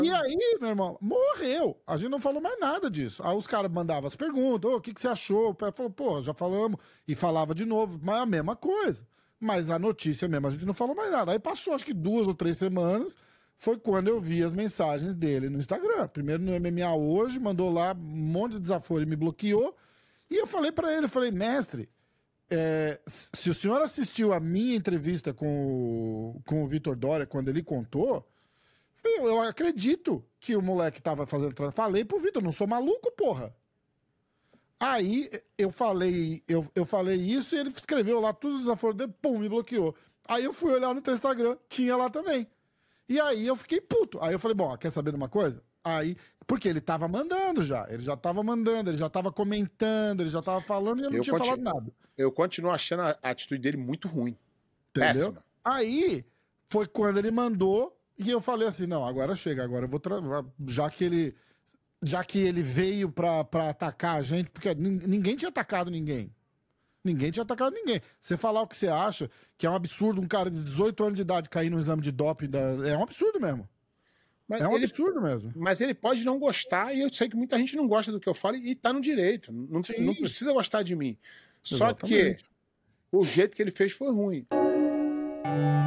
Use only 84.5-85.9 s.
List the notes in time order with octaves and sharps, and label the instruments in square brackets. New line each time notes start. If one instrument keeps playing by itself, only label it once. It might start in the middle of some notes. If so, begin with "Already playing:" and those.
[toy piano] D4 [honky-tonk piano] F#4 C#5 D#5
[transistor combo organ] D3 [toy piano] B4 G5